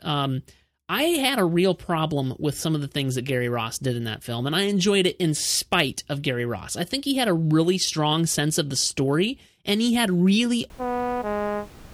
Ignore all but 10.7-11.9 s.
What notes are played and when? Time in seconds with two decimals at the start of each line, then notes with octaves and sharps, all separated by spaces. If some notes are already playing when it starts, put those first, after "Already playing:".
10.80 B3
11.23 G#3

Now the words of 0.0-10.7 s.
Um, I had a real problem with some of the things that Gary Ross did in that film, and I enjoyed it in spite of Gary Ross. I think he had a really strong sense of the story, and he had really